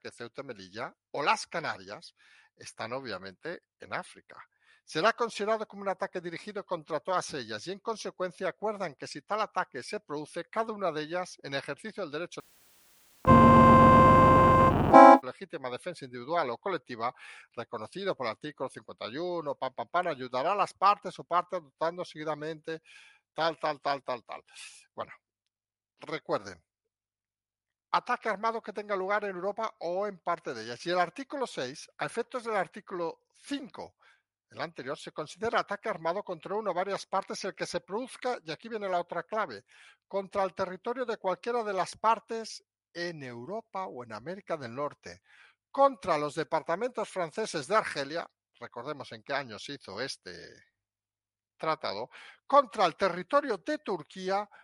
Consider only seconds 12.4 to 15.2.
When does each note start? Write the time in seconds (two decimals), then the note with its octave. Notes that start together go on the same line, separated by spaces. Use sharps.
13.27 F#1 D#2 A#2 C5
14.92 C4 C#4 E4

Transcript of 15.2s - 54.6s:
a legítima defensa individual o colectiva, reconocido por el artículo 51, pam, pam, pam, ayudará a las partes o partes adoptando seguidamente tal, tal, tal, tal, tal. Bueno, recuerden, ataque armado que tenga lugar en Europa o en parte de ellas. Y el artículo 6, a efectos del artículo 5 el anterior, se considera ataque armado contra una o varias partes el que se produzca, y aquí viene la otra clave, contra el territorio de cualquiera de las partes en Europa o en América del Norte, contra los departamentos franceses de Argelia, recordemos en qué año se hizo este tratado, contra el territorio de Turquía